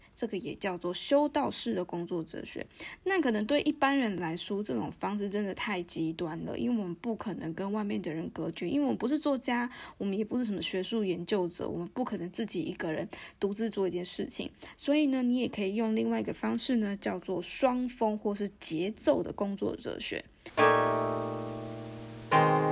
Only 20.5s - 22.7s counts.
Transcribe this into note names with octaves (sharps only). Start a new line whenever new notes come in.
A#2 A3 D#4 G4 E5 G#5
B2 D#3 G#3 C4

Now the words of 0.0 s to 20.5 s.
这个也叫做修道士的工作哲学。那可能对一般人来说，这种方式真的太极端了，因为我们不可能跟外面的人隔绝，因为我们不是作家，我们也不是什么学术研究者，我们不可能自己一个人独自做一件事情。所以呢，你也可以用另外。一个方式呢，叫做双峰或是节奏的工作哲学。